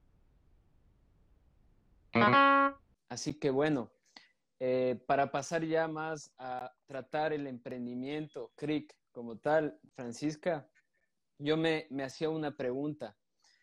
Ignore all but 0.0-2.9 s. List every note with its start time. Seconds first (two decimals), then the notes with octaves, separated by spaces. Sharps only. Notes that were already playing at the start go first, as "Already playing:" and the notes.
2.15 A#2
2.21 G#3
2.27 B2
2.33 C#4